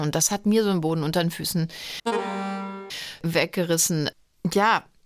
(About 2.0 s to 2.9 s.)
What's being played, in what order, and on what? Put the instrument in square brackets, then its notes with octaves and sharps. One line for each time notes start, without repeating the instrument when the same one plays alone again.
[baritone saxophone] A#3
G#3
G3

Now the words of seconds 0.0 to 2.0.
Und das hat mir so einen Boden unter den Füßen